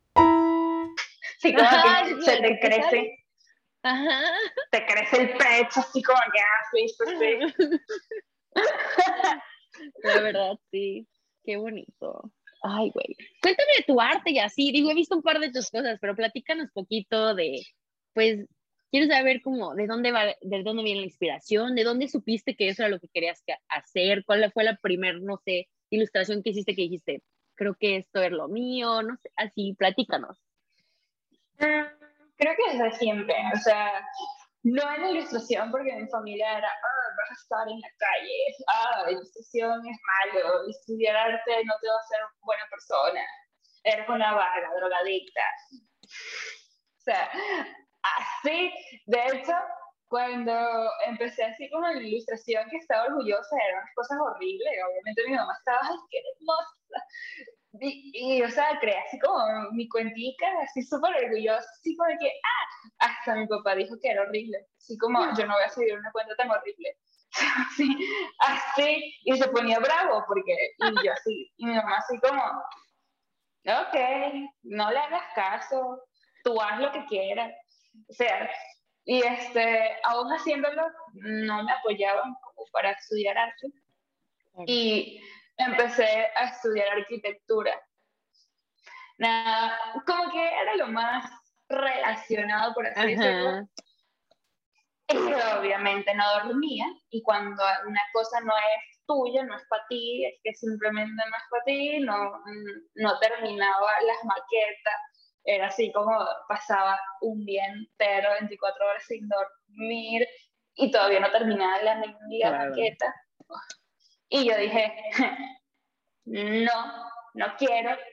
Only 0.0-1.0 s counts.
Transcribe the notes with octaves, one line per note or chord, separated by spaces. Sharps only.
E4 A#5 B5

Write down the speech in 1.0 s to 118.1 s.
sí, como que se te crece. Ajá. Te crece el pecho, así como que, ah, sí, sí. La verdad, sí. Qué bonito. Ay, güey. Cuéntame de tu arte y así. Digo, he visto un par de tus cosas, pero platícanos poquito de, pues, quiero saber cómo, de dónde va, de dónde viene la inspiración, de dónde supiste que eso era lo que querías hacer, cuál fue la primera, no sé, ilustración que hiciste que dijiste, creo que esto es lo mío, no sé, así, platícanos. Mm, creo que desde siempre, o sea, no en ilustración, porque mi familia era, ah, vas a estar en la calle, ah, ilustración es malo, estudiar arte no te va a hacer buena persona, eres una vaga, drogadicta. O sea, así, de hecho, cuando empecé así como en la ilustración, que estaba orgullosa, eran unas cosas horribles, obviamente mi mamá estaba, ay, qué hermosa, y, o sea, creé así como mi cuentica, así súper orgullosa, así como que, ah, hasta mi papá dijo que era horrible, así como yo no voy a seguir una cuenta tan horrible. Así, así, y se ponía bravo, porque, y yo así, y mi mamá así como, ok, no le hagas caso, tú haz lo que quieras, o sea, y este, aún haciéndolo, no me apoyaban para estudiar arte. Y empecé a estudiar arquitectura. Nada, como que era lo más relacionado, por así decirlo. Y obviamente no dormía, y cuando una cosa no es tuya, no es para ti, es que simplemente no es para ti, no, no terminaba las maquetas, era así como pasaba un día entero, 24 horas sin dormir, y todavía no terminaba la maqueta. Y yo dije, no, no quiero.